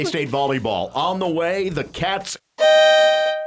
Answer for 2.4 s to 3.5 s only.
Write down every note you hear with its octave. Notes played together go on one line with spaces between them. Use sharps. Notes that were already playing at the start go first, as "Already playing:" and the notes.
D#5 G5